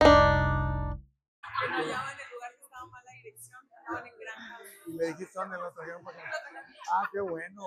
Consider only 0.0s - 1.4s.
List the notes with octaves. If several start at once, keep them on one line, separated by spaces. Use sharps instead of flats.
F1 C2 D4 D#4